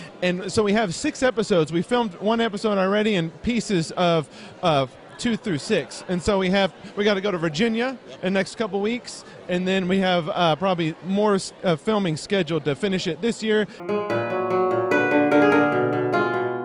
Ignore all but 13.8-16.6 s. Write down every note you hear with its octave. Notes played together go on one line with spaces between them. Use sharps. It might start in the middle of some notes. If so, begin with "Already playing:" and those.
Already playing: F3
G#3
A#2 B4
F#3
F#3
A#2
D3 B4
D3
D3 A#4
G#4
D3 A#4
B2
B2
G#3 F4
B2